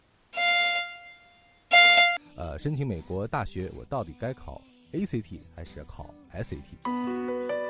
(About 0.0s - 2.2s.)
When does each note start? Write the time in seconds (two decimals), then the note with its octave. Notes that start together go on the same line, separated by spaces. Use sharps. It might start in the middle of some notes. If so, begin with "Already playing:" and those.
0.36 F5
1.72 F5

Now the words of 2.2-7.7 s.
呃，申请美国大学，我到底该考 ACT 还是考 SAT？